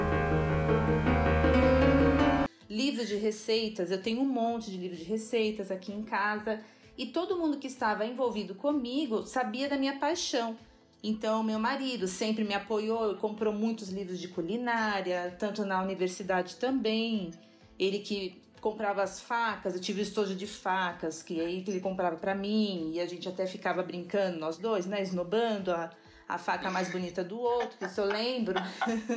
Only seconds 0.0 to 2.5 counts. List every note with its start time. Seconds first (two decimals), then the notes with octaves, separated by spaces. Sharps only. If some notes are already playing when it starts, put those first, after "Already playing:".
Already playing: D#2 G#3
0.12 D#2
0.31 D#3
0.50 D#2
0.68 D#3 A3
0.88 D#3
1.06 D#2 B3
1.26 D#2
1.44 D#3 C4
1.54 B3
1.62 D#3 C4
1.81 D#3 C#4
2.00 D#3
2.19 D#2 D4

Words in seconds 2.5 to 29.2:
livros de receitas. Eu tenho um monte de livros de receitas aqui em casa e todo mundo que estava envolvido comigo sabia da minha paixão. Então, meu marido sempre me apoiou, comprou muitos livros de culinária, tanto na universidade também. Ele que comprava as facas, eu tive o estojo de facas, que aí ele comprava para mim, e a gente até ficava brincando, nós dois, né, esnobando a, a faca mais bonita do outro, isso eu lembro.